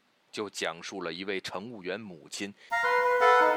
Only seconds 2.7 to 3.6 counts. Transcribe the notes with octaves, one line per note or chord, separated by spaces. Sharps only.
F5 A#5
B4 C6
B4
A4 B4 F5 F#5
D#4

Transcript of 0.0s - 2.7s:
就讲述了一位乘务员母亲